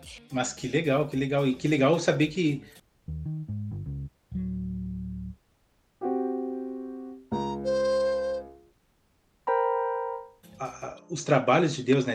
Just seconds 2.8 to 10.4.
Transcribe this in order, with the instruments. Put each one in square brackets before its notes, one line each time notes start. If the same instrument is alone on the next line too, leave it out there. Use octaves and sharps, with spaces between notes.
[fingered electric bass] D#2
D#3
G#2
G1
C#2
[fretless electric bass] D1 F#3
[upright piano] C4 F#4 G4
[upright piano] C#2 [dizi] A#5
[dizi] C5
[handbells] A#4 C5 G5 A#5 B5